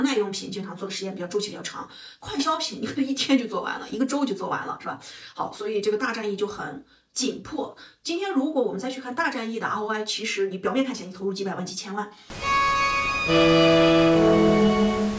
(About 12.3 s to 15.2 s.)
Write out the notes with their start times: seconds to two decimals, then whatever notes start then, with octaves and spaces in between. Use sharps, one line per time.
12.41 C#5 D#6
13.28 E3 D5 E5
14.13 G#3 A3 F#4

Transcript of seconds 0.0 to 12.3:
耐用品经常做的时间比较周期比较长，快消品你可能一天就做完了，一个周就做完了，是吧？好，所以这个大战役就很。紧迫。今天如果我们再去看大战役的 ROI，其实你表面看起来你投入几百万、几千万，